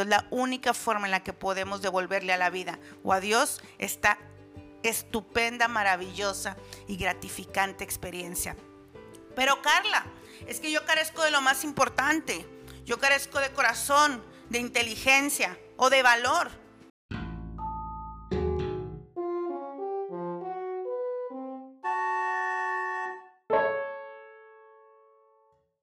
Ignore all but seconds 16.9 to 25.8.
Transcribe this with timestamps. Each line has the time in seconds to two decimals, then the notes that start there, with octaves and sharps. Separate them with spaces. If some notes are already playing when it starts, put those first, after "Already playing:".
17.11 A1 F2
17.58 A5 D#6
18.31 D#2 F#3 F#4 G#4
18.59 B1 A2 D#3
19.17 F4
19.49 C#4
19.79 G4
20.10 F3
20.42 F#4
20.85 B4
21.30 C4
21.84 F#4 A5
23.50 A4 C#5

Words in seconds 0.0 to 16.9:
Es la única forma en la que podemos devolverle a la vida o a Dios esta estupenda, maravillosa y gratificante experiencia. Pero Carla, es que yo carezco de lo más importante. Yo carezco de corazón, de inteligencia, o de valor.